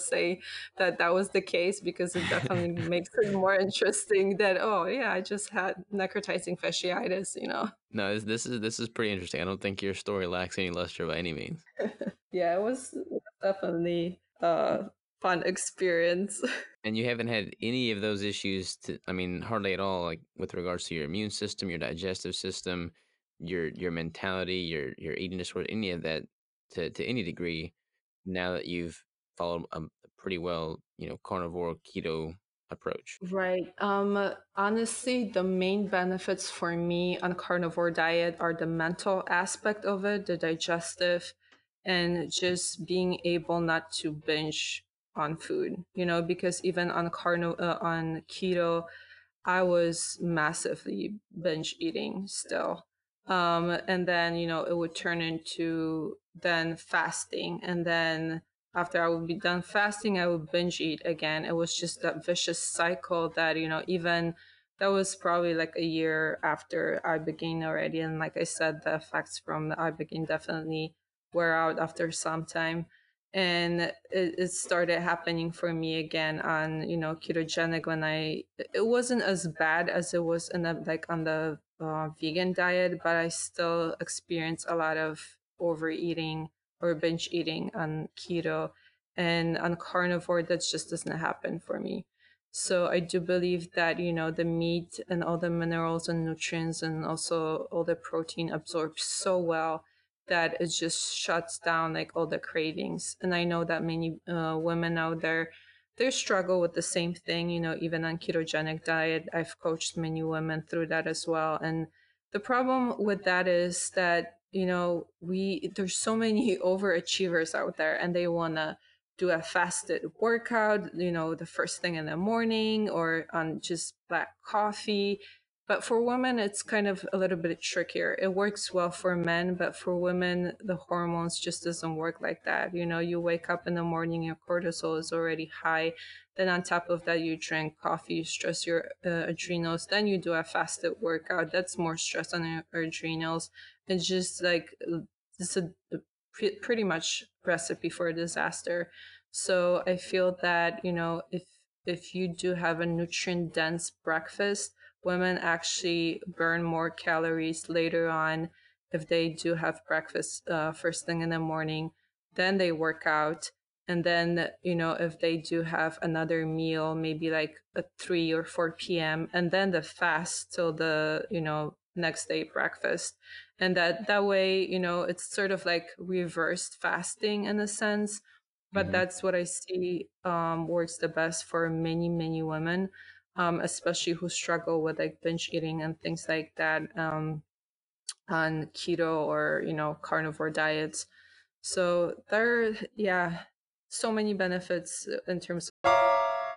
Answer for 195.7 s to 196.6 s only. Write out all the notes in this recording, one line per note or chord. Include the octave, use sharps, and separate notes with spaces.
C#5 E5 F5 A#5 D6